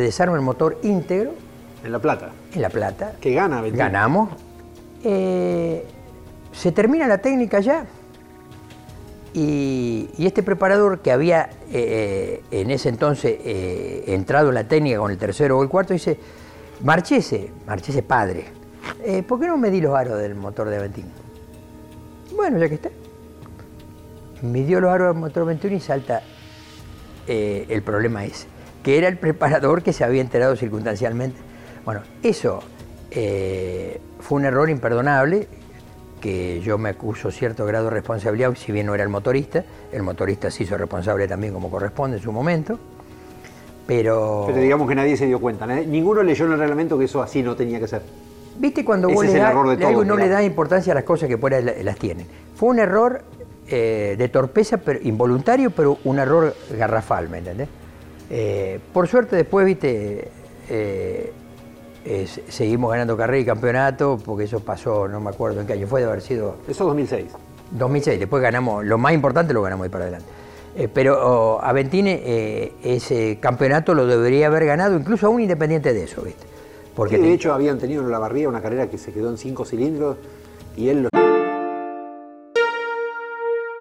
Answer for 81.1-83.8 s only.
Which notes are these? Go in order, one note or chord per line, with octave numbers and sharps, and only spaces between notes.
D4 F4 A4
A#4